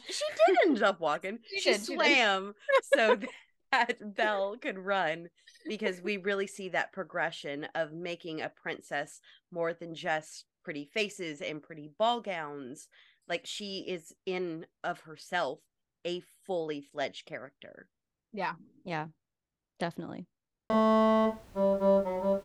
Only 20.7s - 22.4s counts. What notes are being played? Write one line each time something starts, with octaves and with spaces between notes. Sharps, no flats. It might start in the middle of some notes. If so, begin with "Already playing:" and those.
Already playing: A3
G3
G3
F#3
G3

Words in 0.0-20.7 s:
she did end up walking. She, she swam so that Belle could run because we really see that progression of making a princess more than just pretty faces and pretty ball gowns. Like she is in of herself a fully fledged character. Yeah. Yeah. Definitely.